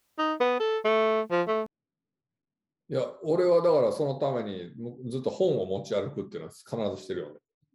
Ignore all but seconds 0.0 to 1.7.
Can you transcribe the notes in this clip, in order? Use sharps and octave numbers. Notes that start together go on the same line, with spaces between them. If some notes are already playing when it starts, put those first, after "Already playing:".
D#4
B3
A4
A3
F3
A3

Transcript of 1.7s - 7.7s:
いや、俺はだからそのためにずっと本を持ち歩くっていうのは必ずしてるよね。